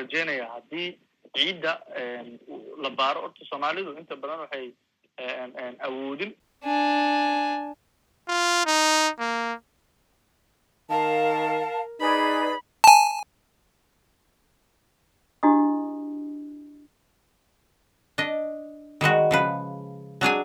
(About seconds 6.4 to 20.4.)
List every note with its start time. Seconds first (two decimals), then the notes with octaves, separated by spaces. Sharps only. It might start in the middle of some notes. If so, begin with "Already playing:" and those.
6.65 D4 G#5
8.28 F4
8.66 D#4
9.19 A#3
10.90 D#3 A#4 F5 A5
12.00 D#4 G#4 B4 D5 B5
12.84 G#5 A5
15.43 D4 E4 F#4 G4 D#5 D#6
18.18 D4 D#5
19.01 D#3 G3 G#3 F#4
19.31 C#3 F3 B4
20.21 F#3 D4 G#4 G#5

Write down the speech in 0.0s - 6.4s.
rajeynaya haddii ciidda la baaro horta soomaalidu inta badan waxay awoodin